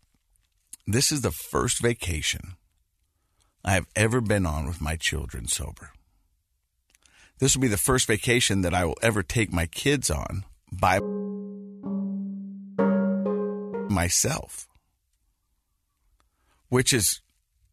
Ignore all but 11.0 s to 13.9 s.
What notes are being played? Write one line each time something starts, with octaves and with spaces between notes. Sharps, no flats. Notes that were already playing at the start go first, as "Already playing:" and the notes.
Already playing: G3 C#4 G#4 C5
G3 C#4
G3 C#4 A#4 C#5
G#4 C5
G3 G4 A#4